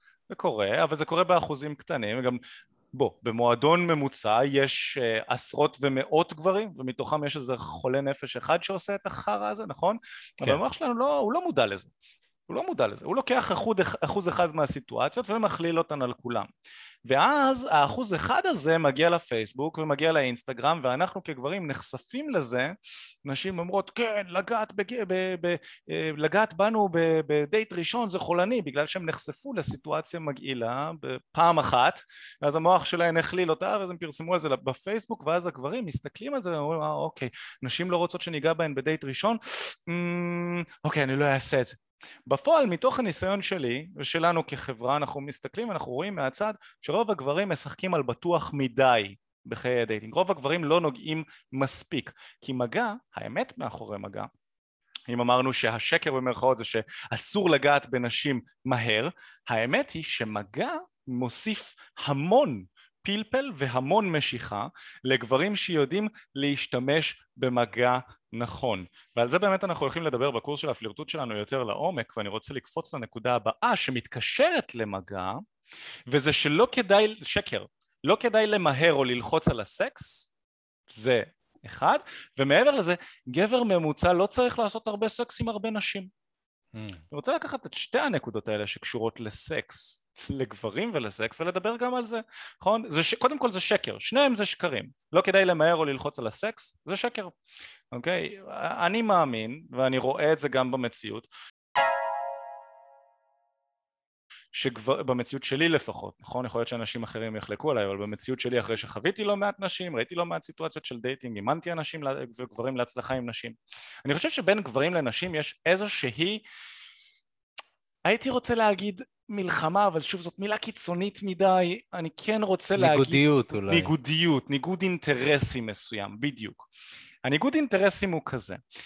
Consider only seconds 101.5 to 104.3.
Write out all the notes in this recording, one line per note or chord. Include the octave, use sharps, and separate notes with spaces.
C#5 E5 F5 G#5 A#5 B5